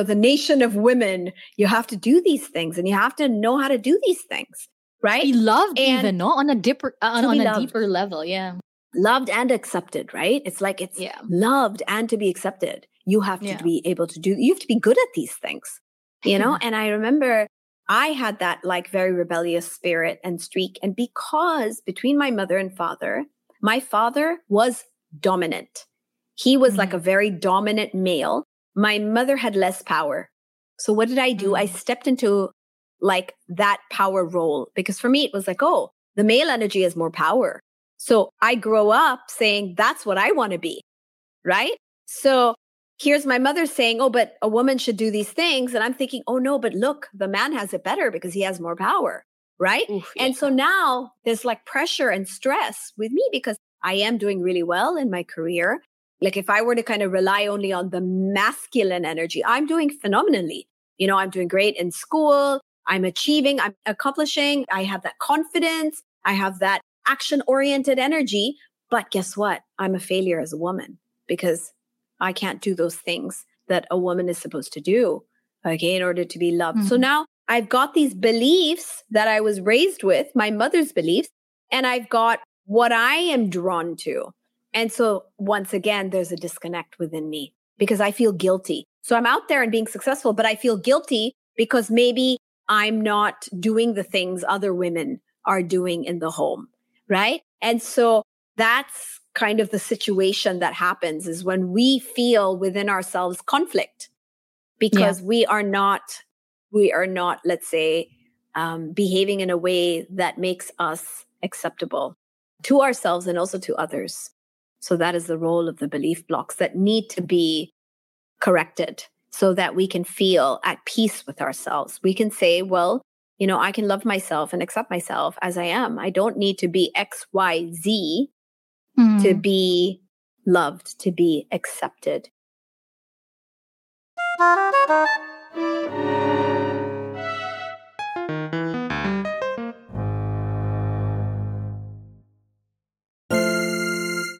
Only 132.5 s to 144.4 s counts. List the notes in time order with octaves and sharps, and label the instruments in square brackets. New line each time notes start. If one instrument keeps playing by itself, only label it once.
[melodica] F5
F4
G4
C#5
D#4
A5
[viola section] E4 D5
[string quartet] G#2 C#3 [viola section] D4 F#4 A#5
[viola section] E5 F#5
[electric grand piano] G#5
F4
D#3
E3
B3
D2
G3
D#5
C5
A#3
[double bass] G#1 G#2
[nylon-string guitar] F3 A3 [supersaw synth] F6 C7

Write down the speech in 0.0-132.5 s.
the nation of women you have to do these things and you have to know how to do these things right be loved and even no on a deeper uh, on a loved. deeper level yeah loved and accepted right it's like it's yeah. loved and to be accepted you have to yeah. be able to do you have to be good at these things you know and i remember i had that like very rebellious spirit and streak and because between my mother and father my father was dominant he was mm-hmm. like a very dominant male my mother had less power so what did i do mm-hmm. i stepped into like that power role because for me it was like oh the male energy has more power so i grow up saying that's what i want to be right so here's my mother saying, Oh, but a woman should do these things. And I'm thinking, Oh, no, but look, the man has it better because he has more power. Right. Oof, yeah. And so now there's like pressure and stress with me because I am doing really well in my career. Like if I were to kind of rely only on the masculine energy, I'm doing phenomenally. You know, I'm doing great in school. I'm achieving, I'm accomplishing. I have that confidence. I have that action oriented energy. But guess what? I'm a failure as a woman because I can't do those things that a woman is supposed to do, okay, in order to be loved. Mm-hmm. So now I've got these beliefs that I was raised with, my mother's beliefs, and I've got what I am drawn to. And so once again, there's a disconnect within me because I feel guilty. So I'm out there and being successful, but I feel guilty because maybe I'm not doing the things other women are doing in the home. Right. And so that's kind of the situation that happens is when we feel within ourselves conflict because yeah. we are not we are not let's say um, behaving in a way that makes us acceptable to ourselves and also to others so that is the role of the belief blocks that need to be corrected so that we can feel at peace with ourselves we can say well you know i can love myself and accept myself as i am i don't need to be x y z mm. to be loved, to be accepted.